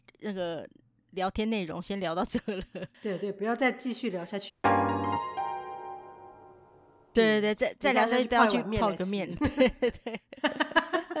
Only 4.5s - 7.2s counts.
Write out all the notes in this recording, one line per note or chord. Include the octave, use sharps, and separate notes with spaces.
G2 G3 A#3 C#4 F4 G#5
A#5
C6
A#5
G5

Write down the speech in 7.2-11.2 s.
对对对，再再聊下去都要去泡个面。对对 对，